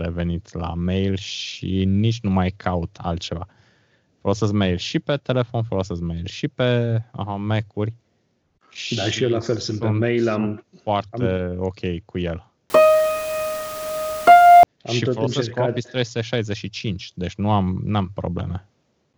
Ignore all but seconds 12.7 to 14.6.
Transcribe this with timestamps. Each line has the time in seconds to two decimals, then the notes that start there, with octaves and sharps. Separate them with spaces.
12.74 D#5
14.27 F5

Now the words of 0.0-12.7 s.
revenit la Mail și nici nu mai caut altceva. Folosesc mail și pe telefon, folosesc mail și pe aha, Mac-uri. Da, și eu la fel sunt pe mail. Am, foarte am, ok cu el.